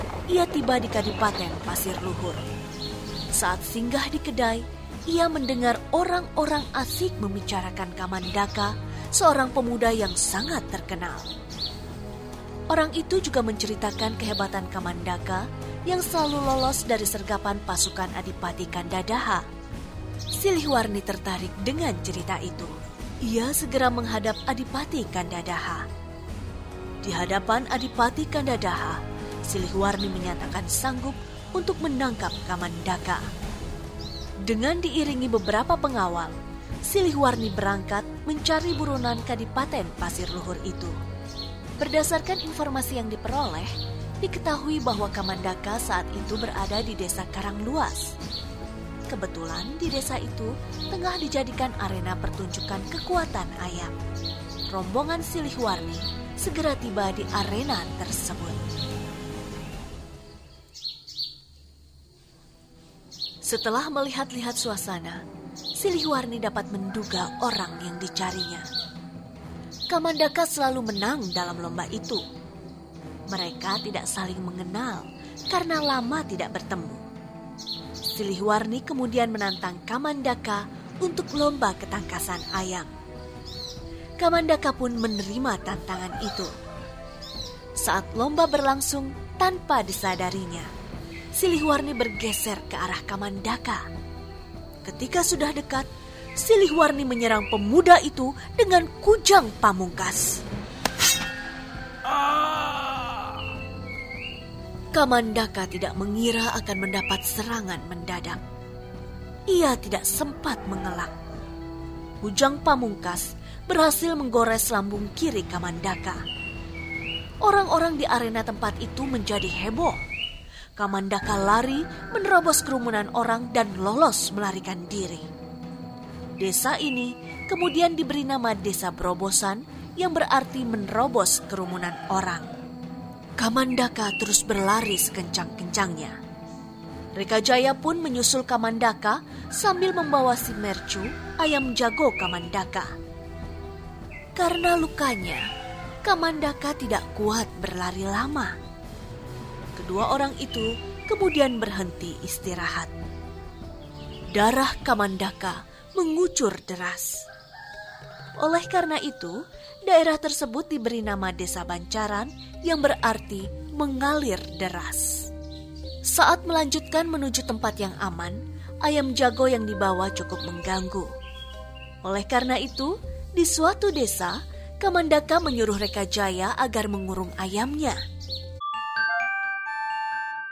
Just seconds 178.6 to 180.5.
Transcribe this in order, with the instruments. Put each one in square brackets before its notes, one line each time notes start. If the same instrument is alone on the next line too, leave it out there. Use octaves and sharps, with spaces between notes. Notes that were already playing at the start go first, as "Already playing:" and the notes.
Already playing: [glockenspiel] D6
[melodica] A5 [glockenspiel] F7
[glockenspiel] G6
[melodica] F5
[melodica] G5 [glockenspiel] D7
[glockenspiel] G6
[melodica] A5 [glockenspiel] D7
[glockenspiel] F7
G6
G6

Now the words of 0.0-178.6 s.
ia tiba di Kadipaten Pasir Luhur. Saat singgah di kedai, ia mendengar orang-orang asik membicarakan Kamandaka, seorang pemuda yang sangat terkenal. Orang itu juga menceritakan kehebatan Kamandaka yang selalu lolos dari sergapan pasukan Adipati Kandadaha. Silihwarni tertarik dengan cerita itu. Ia segera menghadap Adipati Kandadaha. Di hadapan Adipati Kandadaha, Silihwarni menyatakan sanggup untuk menangkap Kamandaka. Dengan diiringi beberapa pengawal, Silihwarni berangkat mencari buronan Kadipaten Pasir Luhur itu. Berdasarkan informasi yang diperoleh, diketahui bahwa Kamandaka saat itu berada di desa Karangluas. Kebetulan di desa itu tengah dijadikan arena pertunjukan kekuatan ayam. Rombongan Silihwarni segera tiba di arena tersebut. Setelah melihat-lihat suasana, Siliwarni dapat menduga orang yang dicarinya. Kamandaka selalu menang dalam lomba itu. Mereka tidak saling mengenal karena lama tidak bertemu. Silihwarni kemudian menantang Kamandaka untuk lomba ketangkasan ayam. Kamandaka pun menerima tantangan itu. Saat lomba berlangsung tanpa disadarinya, Silihwarni bergeser ke arah Kamandaka. Ketika sudah dekat, Silihwarni menyerang pemuda itu dengan kujang pamungkas. Kamandaka tidak mengira akan mendapat serangan mendadak. Ia tidak sempat mengelak. Kujang pamungkas berhasil menggores lambung kiri Kamandaka. Orang-orang di arena tempat itu menjadi heboh. Kamandaka lari menerobos kerumunan orang dan lolos melarikan diri. Desa ini kemudian diberi nama Desa Berobosan yang berarti menerobos kerumunan orang. Kamandaka terus berlari sekencang-kencangnya. Reka Jaya pun menyusul Kamandaka sambil membawa si Mercu, ayam jago Kamandaka. Karena lukanya, Kamandaka tidak kuat berlari lama. Kedua orang itu kemudian berhenti istirahat. Darah Kamandaka mengucur deras. Oleh karena itu, daerah tersebut diberi nama Desa Bancaran yang berarti mengalir deras. Saat melanjutkan menuju tempat yang aman, ayam jago yang dibawa cukup mengganggu. Oleh karena itu, di suatu desa, Kamandaka menyuruh Reka Jaya agar mengurung ayamnya.